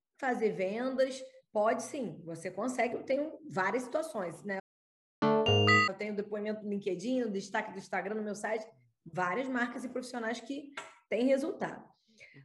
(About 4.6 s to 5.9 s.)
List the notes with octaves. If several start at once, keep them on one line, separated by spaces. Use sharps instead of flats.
D3 A3 D4
G#2 A#3 F7
D#6 B6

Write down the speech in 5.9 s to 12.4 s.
Eu tenho depoimento no LinkedIn, destaque do Instagram no meu site várias marcas e profissionais que têm resultado. Uhum.